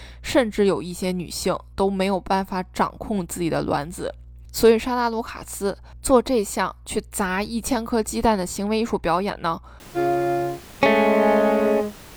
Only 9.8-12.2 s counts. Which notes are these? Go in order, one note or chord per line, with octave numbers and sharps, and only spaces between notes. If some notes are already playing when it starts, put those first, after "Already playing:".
C#3 F4
G#3 A3 C#4